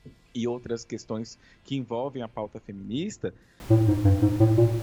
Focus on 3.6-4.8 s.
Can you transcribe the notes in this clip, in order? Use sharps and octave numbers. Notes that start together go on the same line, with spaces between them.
A2
G#2
G2
G#2
A2
A#2